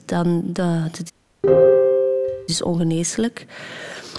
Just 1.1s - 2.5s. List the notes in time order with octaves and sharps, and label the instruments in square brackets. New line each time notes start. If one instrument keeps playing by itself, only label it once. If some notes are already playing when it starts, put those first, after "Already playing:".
[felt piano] G4 C5